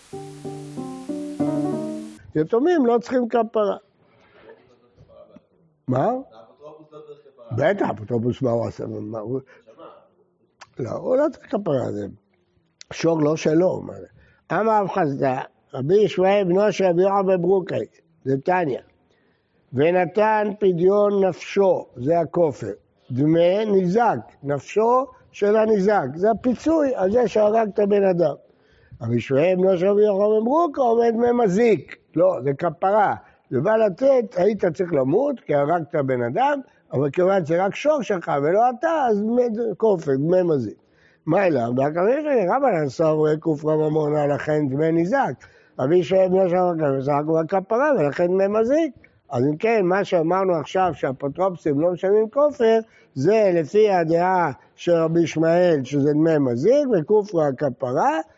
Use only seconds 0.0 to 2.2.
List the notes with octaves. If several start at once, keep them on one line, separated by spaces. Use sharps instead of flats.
D3 G4
D3 G4
F#3 C4
F#3 D4
D3 D4
D#4
D4
F#4
A3 D#4